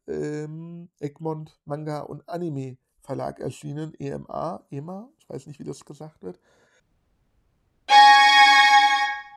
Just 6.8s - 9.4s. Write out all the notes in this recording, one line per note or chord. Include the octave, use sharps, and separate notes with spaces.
G#5 C#6 G#6 A#6